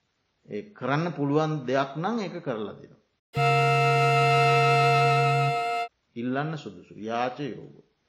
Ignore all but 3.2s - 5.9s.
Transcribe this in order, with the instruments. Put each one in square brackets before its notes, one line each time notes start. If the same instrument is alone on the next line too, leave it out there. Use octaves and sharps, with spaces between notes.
[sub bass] C#3 [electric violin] A#4 E6 [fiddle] F5